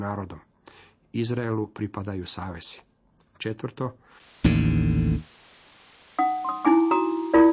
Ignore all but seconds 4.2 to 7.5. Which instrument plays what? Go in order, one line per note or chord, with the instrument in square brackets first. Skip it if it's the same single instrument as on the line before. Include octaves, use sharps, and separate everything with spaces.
[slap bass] A1 D#2 A2 D3
[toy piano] D#4 F#5 D#6
C6 D#6
D#4 E4 G#5 D6
F#4 A#5 D#6
E4 F4 A#4 D5